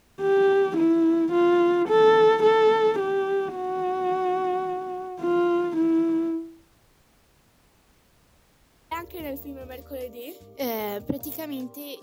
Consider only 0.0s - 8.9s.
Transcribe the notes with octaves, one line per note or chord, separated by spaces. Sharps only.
G4
E4
F4
A4
A4
G4
F#4
F4
E4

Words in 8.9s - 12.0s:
anche nel film Mercoledì. Eh, praticamente